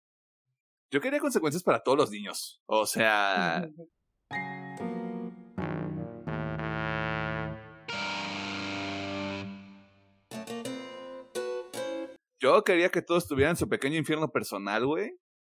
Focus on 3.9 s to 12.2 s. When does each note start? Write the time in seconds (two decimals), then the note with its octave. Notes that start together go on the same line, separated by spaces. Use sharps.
4.31 C#3 F#3 G#5 A#6 C7
4.80 F3 F#3 A#3 B3
5.58 A#1 F#2 D#3
5.95 A#2
6.27 D#2 A2
6.58 A2
7.89 G2 A#4
10.31 F#2 A3 A5
10.47 A3 A#3
10.65 F2 C4 B4
11.35 F#4 B4 A5
11.73 C#4 E4 C5